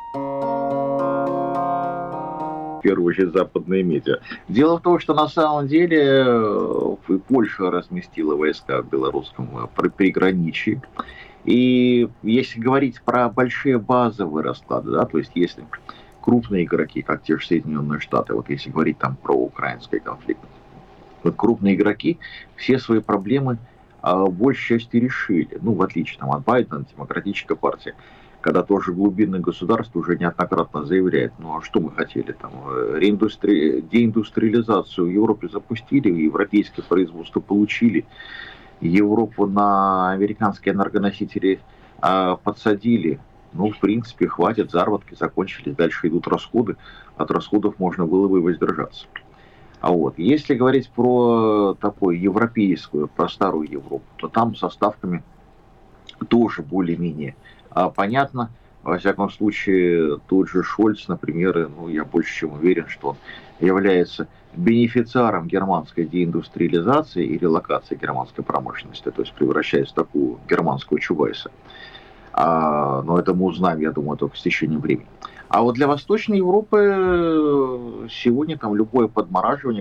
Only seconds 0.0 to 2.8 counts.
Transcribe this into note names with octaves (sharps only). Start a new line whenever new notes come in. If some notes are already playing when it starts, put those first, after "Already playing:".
Already playing: A#5
C#3
A#3 A5
C#3
F3
F3
F3 F#5
F3
D#3
D#3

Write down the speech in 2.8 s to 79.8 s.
первую очередь западные медиа. Дело в том, что на самом деле э, Польша разместила войска в белорусском э, приграничии. И если говорить про большие базовые расклады, да, то есть если крупные игроки, как те же Соединенные Штаты, вот если говорить там про украинский конфликт, вот крупные игроки все свои проблемы а, большей части решили, ну, в отличие там, от Байдена, демократической партии, когда тоже глубинное государство уже неоднократно заявляет, ну а что мы хотели там, э, реиндустри... деиндустриализацию в Европе запустили, европейское производство получили, Европу на американские энергоносители а, подсадили, ну, в принципе, хватит, заработки закончились, дальше идут расходы. От расходов можно было бы воздержаться. А вот, если говорить про такую европейскую, про старую Европу, то там со ставками тоже более-менее а, понятно. Во всяком случае, тот же Шольц, например, ну, я больше чем уверен, что он является бенефициаром германской деиндустриализации и релокации германской промышленности, то есть превращаясь в такую германскую Чубайса. А, но это мы узнаем, я думаю, только с течением времени. А вот для Восточной Европы э, сегодня там любое подмораживание